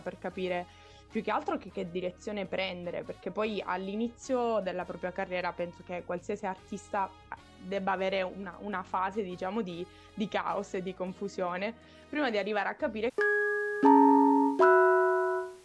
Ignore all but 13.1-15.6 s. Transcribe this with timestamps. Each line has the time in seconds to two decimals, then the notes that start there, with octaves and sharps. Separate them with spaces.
13.18 G#4 G#6
13.83 C#4 G#4 A5 A#5
14.59 F#4 E5 B5 E6 F#6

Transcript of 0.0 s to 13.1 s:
per capire più che altro che, che direzione prendere, perché poi all'inizio della propria carriera penso che qualsiasi artista debba avere una, una fase diciamo di, di caos e di confusione prima di arrivare a capire